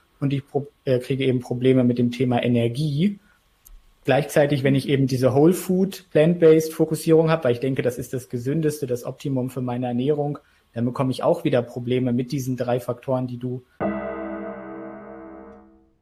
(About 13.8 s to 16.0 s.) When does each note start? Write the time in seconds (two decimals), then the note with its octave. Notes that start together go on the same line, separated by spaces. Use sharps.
13.81 C2 G#3 E5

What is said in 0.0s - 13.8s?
und ich äh, kriege eben Probleme mit dem Thema Energie. Gleichzeitig, wenn ich eben diese Whole Food Plant-Based Fokussierung habe, weil ich denke, das ist das gesündeste, das Optimum für meine Ernährung, dann bekomme ich auch wieder Probleme mit diesen drei Faktoren, die du,